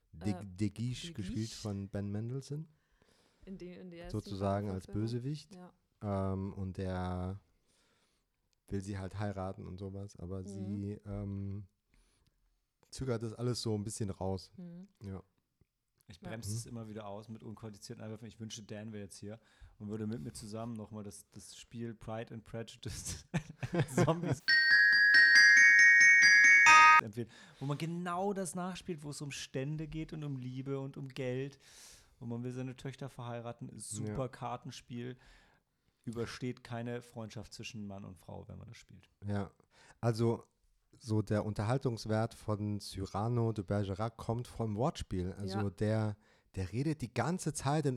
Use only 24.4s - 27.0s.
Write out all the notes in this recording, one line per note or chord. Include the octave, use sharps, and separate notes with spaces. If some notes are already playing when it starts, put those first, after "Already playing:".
G6 A#6
G#6
G#6
G6 A#6
G#6 C7
A#6 C#7
A#6 C#7
A#6 C#7
G#6 C7
A#6 C#7
A#5 D#6 G6 C7 D#7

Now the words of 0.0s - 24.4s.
De Äh, De gespielt Guiche. von Ben Mendelssohn, In dem, in der sozusagen als. Bösewicht. Ja. Ähm, und der will sie halt heiraten und sowas, aber Mhm. sie ähm, zögert das alles so ein bisschen raus. Mhm. Ja. Ich Ja. bremse es immer wieder aus mit unqualifizierten Einwürfen. Ich wünsche, Dan wäre jetzt hier und würde mit mir zusammen nochmal das, das Spiel Pride and Prejudice Zombies